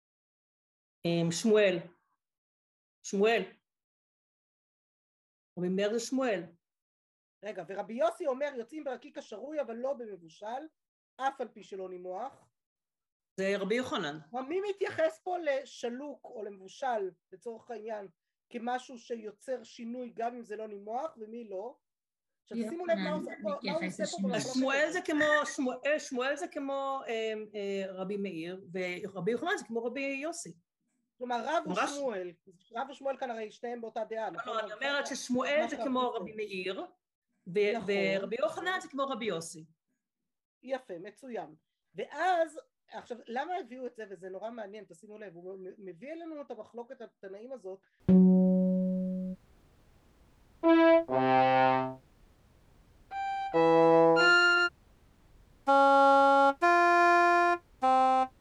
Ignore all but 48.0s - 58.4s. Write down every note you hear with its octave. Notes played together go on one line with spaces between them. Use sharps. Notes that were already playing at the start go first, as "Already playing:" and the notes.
F#3
E4
C3
G5
E3 E5
F4 F6
C#4
F4
C4